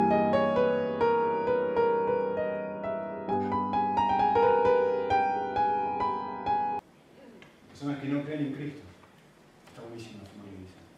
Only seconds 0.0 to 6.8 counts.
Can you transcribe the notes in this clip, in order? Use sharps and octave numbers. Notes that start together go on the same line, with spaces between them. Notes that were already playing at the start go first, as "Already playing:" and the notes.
Already playing: G2 E3 G3 A#3 G#5
D#5
C#5
B4
A#4
B4
A#4
B4
D#5
E5
G2 G3 B3 G#5
B5
G#5
A#5
G5
G#5
A#4
B4
B4
G5
G#5
B5
G#5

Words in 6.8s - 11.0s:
Personas que no creen en Cristo. Está buenísimo como lo dice.